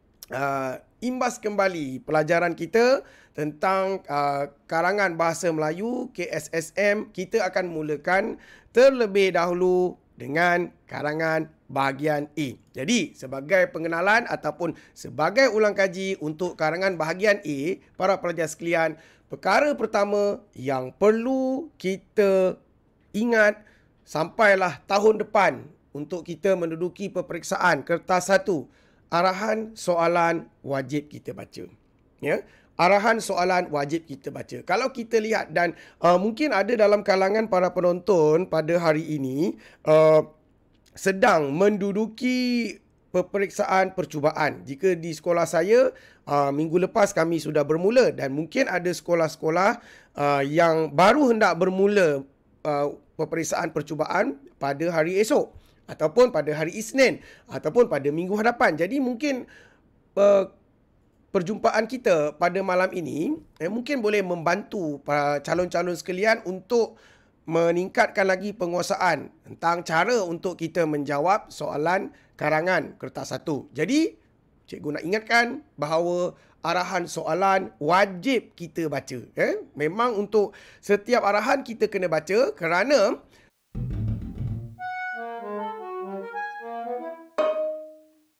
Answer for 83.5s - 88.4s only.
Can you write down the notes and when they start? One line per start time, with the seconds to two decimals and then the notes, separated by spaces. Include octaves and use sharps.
83.75 B2 B3
83.90 A1 D2
84.08 C#4
84.21 C4
84.35 B2 B3
84.47 A#2
84.81 F#5
85.15 A#3
85.39 G#3
85.57 A4
85.79 F#4
86.02 G3
86.21 A#4
86.34 G#5
86.59 A#3
86.84 B3
86.99 E4
87.38 D#4 D#5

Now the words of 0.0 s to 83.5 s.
uh, imbas kembali pelajaran kita tentang uh, karangan bahasa Melayu KSSM kita akan mulakan terlebih dahulu dengan karangan bahagian A. Jadi sebagai pengenalan ataupun sebagai ulang kaji untuk karangan bahagian A para pelajar sekalian perkara pertama yang perlu kita ingat sampailah tahun depan untuk kita menduduki peperiksaan kertas arahan soalan wajib kita baca. Ya. Arahan soalan wajib kita baca. Kalau kita lihat dan uh, mungkin ada dalam kalangan para penonton pada hari ini uh, sedang menduduki peperiksaan percubaan. Jika di sekolah saya uh, minggu lepas kami sudah bermula dan mungkin ada sekolah-sekolah uh, yang baru hendak bermula uh, peperiksaan percubaan pada hari esok ataupun pada hari Isnin ataupun pada minggu hadapan. Jadi mungkin uh, perjumpaan kita pada malam ini eh, mungkin boleh membantu para calon-calon sekalian untuk meningkatkan lagi penguasaan tentang cara untuk kita menjawab soalan karangan kertas satu. Jadi, cikgu nak ingatkan bahawa arahan soalan wajib kita baca. Eh? Memang untuk setiap arahan kita kena baca kerana